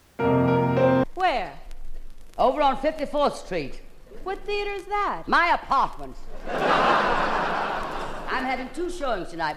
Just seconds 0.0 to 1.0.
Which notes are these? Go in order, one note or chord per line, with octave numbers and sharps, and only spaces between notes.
F2 C3 A#3 A#4
A#4
C4 C5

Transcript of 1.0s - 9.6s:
Where? Over on 54th Street. What theater's that? My apartment. I'm having two showings tonight.